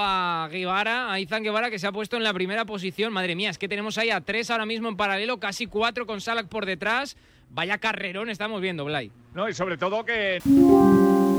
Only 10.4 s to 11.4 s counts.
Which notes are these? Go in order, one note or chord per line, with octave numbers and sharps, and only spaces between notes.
C#4
F4
G4
G3
F#3